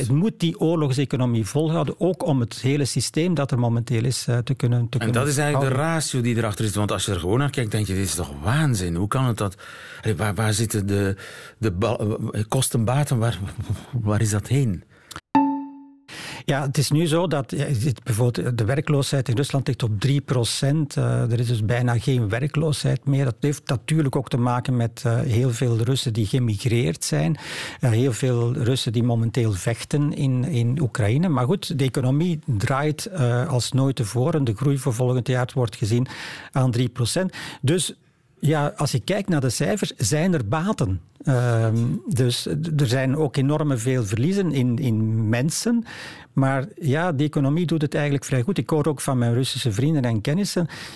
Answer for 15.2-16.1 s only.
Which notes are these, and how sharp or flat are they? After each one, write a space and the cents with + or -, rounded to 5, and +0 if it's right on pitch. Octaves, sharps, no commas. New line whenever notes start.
C#4 +0 A5 +0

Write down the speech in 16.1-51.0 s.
Ja, het is nu zo dat bijvoorbeeld de werkloosheid in Rusland ligt op 3 procent. Uh, er is dus bijna geen werkloosheid meer. Dat heeft natuurlijk ook te maken met uh, heel veel Russen die gemigreerd zijn. Heel veel Russen die momenteel vechten in, in Oekraïne. Maar goed, de economie draait als nooit tevoren. De groei voor volgend jaar wordt gezien aan 3 procent. Dus ja, als je kijkt naar de cijfers, zijn er baten. Uh, dus er zijn ook enorme veel verliezen in, in mensen. Maar ja, de economie doet het eigenlijk vrij goed. Ik hoor ook van mijn Russische vrienden en kennissen